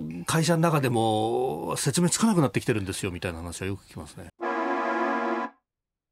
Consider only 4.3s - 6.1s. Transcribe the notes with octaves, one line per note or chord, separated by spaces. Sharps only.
A#3 B3 C#4 E4 F4